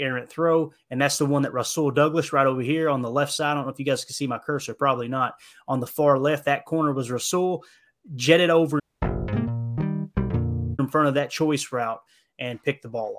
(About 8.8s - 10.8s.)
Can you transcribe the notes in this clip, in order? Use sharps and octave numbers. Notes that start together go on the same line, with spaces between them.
F1 A#1
G#2 C3 A#3
A#2
D#3 F#3 G3
B1 G3
F2 A#2 D3